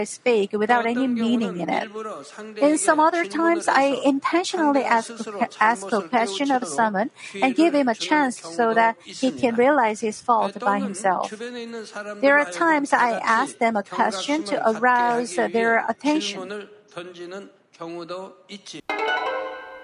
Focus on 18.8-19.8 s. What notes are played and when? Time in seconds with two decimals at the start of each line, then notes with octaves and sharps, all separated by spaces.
18.89 G#4
18.99 A4
19.08 F#5
19.17 B5
19.26 C5